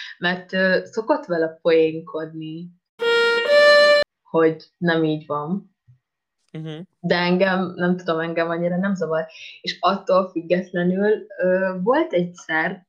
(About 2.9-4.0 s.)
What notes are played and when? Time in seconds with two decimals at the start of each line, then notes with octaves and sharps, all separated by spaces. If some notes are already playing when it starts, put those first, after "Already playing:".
3.02 A#4
3.48 D5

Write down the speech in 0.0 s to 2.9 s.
mert uh, szokott vele poénkodni,